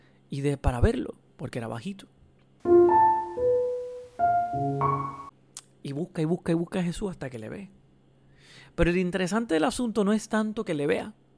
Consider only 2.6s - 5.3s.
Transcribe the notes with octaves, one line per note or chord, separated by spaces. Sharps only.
F4
A5
B4
F5
C#3
C#6